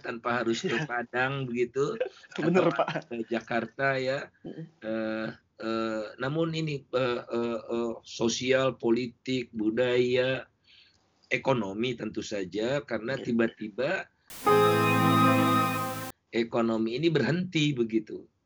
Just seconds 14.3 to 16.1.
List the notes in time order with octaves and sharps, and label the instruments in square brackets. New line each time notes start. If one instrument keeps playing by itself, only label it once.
[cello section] A2 E3 G#3 [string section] C4 [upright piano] G#4 [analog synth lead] D#6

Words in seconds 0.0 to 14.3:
tanpa harus ke Padang begitu, benar Pak. Ke Jakarta ya. Uh, uh, namun ini uh, uh, uh, sosial, politik, budaya, ekonomi tentu saja, karena iya. tiba-tiba